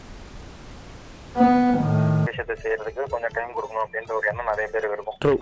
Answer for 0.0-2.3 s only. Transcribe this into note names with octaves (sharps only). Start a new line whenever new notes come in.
B3
A2 D#3